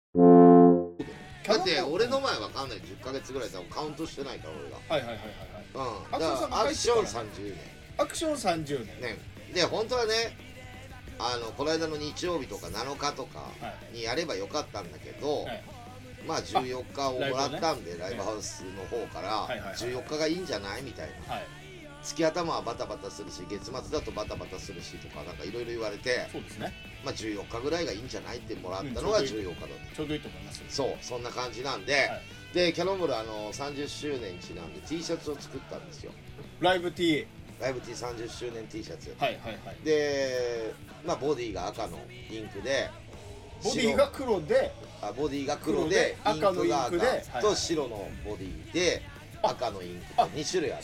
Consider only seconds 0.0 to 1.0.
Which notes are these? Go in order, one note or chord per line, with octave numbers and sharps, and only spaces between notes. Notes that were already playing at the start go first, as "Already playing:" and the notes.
F2